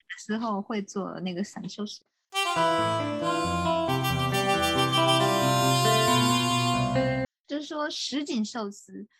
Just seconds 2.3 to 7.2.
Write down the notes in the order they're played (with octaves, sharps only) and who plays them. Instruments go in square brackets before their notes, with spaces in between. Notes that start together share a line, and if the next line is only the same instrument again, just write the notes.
[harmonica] G4
F4
[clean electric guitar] E3 [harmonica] E4
[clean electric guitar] A2
D4
[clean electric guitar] E3 [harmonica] F4
[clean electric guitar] F2
E4
[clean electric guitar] C3 [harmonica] G4
[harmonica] G4
[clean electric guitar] E2
[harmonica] G4
[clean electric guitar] G3 [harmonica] G4
[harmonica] G4
[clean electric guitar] E3
[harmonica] G4
[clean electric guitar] C3 [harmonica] G4
[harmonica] G4
[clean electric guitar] E4
[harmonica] G4
[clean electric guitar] G3 [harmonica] F4
[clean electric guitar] C3
C3
A3
B2
B2
B2
C2
C4